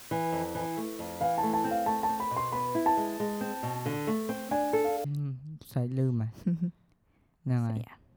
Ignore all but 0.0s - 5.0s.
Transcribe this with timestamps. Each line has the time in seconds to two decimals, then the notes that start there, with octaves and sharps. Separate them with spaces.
0.11 E3
0.32 F2
0.55 E3
0.77 A3
0.99 F2
1.21 E3 F5
1.38 A5
1.43 A3
1.53 A5
1.64 C4
1.71 F5
1.86 A3 A5
2.03 A5
2.09 C4
2.20 B5
2.31 B2
2.36 C6
2.52 B3 B5
2.75 E4
2.86 A5
2.97 G#3
3.20 G#3
3.41 C4
3.63 B2
3.86 D3
4.07 A3
4.29 C4
4.51 D4 G#5
4.73 A4
4.84 F5